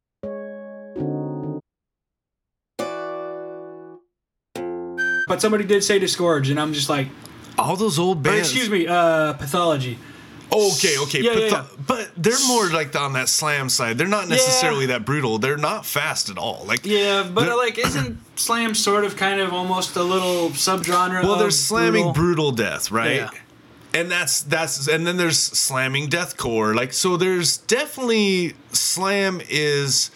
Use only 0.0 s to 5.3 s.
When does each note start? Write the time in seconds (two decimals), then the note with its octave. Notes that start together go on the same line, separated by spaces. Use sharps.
0.23 G#3 C#5
0.96 D3 C4 D#4 F#4
1.43 D#3
2.79 E3 F#4 D5
4.55 F2
4.98 G6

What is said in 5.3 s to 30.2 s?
But somebody did say disgorge, and I'm just like, All those old or bands. excuse me, uh, pathology. Okay, okay. Yeah, but, yeah, the- yeah. but they're more like on that slam side. They're not necessarily that brutal. They're not fast at all. Like Yeah, but like, isn't slam sort of kind of almost a little subgenre? well, they're slamming brutal? brutal, death, right? Yeah. And that's that's and then there's slamming deathcore. Like so there's definitely slam is